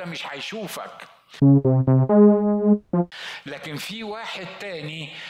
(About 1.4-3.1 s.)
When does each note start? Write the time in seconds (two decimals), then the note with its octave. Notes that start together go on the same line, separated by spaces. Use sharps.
1.42 C#3
1.65 C3
1.87 C3
2.09 G#3
2.93 F3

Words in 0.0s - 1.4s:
مش هيشوفك.